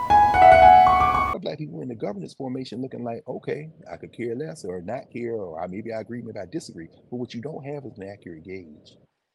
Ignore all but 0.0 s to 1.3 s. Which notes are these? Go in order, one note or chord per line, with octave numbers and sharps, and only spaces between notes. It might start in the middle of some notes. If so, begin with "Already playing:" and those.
Already playing: B5
G#5
F#5
E5
F#5
G#5
C#6
D6
C#6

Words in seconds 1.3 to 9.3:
of black people in the governance formation looking like, okay, I could care less or not care, or I, maybe I agree, maybe I disagree. But what you don't have is an accurate gauge